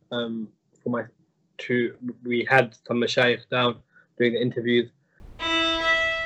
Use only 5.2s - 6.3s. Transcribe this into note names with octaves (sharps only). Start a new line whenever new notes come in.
E4
E5